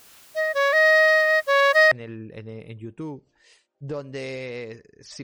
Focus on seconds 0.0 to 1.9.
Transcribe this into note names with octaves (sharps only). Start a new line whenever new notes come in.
D#5
C#5
D#5
C#5
D#5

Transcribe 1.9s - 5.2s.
En, el, en, en YouTube donde si